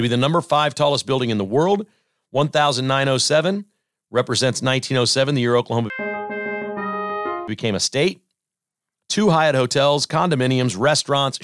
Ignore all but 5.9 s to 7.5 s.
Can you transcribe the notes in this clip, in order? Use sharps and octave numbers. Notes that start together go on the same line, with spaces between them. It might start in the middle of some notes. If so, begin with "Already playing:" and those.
Already playing: C5
G#3
G#4
G#3 C5
G#3
G#3
G3 D#5
G#4
G#4
F4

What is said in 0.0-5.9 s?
be the number five tallest building in the world. 1,907 represents 1907, the year Oklahoma